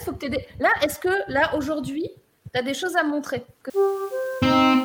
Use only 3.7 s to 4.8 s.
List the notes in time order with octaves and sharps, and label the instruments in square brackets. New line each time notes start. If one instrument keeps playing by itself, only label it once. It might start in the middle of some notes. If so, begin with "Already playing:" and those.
[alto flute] G4
C5
[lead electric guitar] C4 [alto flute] D#4